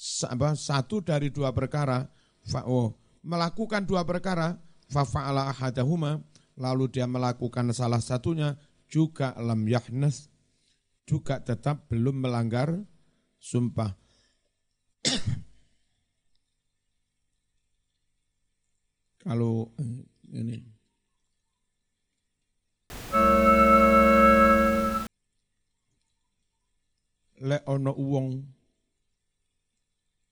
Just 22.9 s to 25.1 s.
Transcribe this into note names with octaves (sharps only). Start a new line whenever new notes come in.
C2 A3 C#5 E6